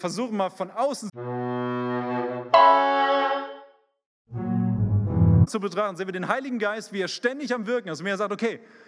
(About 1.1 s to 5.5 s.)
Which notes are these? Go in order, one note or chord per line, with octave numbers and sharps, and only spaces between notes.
B2
C#4 F#4 A4 E5 B5
A#2 F#3
G1 G#2
G#1 F2 G#2 B2 E3 G3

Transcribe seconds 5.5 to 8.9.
zu betrachten, sehen wir den Heiligen Geist, wie er ständig am Wirken ist und er sagt, okay,